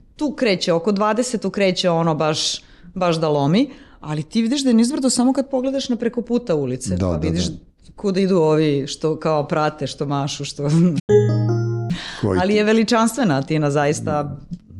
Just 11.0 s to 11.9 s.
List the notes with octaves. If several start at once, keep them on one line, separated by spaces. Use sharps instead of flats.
A#2 G#3 G#4
D#4
F4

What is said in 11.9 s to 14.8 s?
Koji ali je veličanstvena Atina, zaista